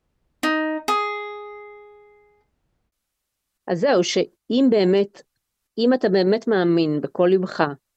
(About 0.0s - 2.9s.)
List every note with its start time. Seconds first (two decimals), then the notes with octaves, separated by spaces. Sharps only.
0.43 D#4
0.88 G#4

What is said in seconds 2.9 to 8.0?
אז זהו, שאם באמת, אם אתה באמת מאמין בכל ליבך,